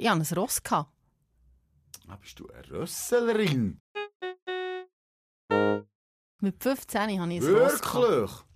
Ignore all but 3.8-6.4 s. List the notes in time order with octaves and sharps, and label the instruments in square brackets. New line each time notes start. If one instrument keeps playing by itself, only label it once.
[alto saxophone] G#4
F#4
F#4
[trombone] G#2 [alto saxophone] A#4